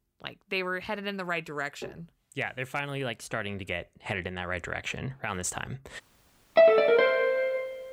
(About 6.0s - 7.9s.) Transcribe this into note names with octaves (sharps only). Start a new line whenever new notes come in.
E5
A4
D5
A#4
C5